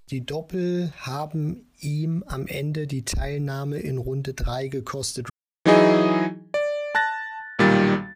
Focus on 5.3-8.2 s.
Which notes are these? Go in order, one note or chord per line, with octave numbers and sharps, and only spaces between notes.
E3 F#3 D#4 E4 G#4 D#5
D5
A5 F#6 A6 A#6
B1 A#2 D#3 G3 A6